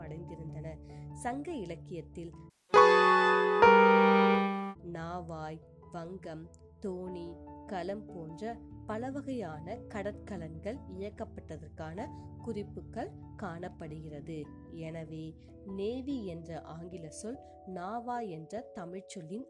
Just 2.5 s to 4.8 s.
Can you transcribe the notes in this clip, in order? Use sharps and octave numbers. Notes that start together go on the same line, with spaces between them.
F#3 G#4 B4 A5 C#6
G3 A#4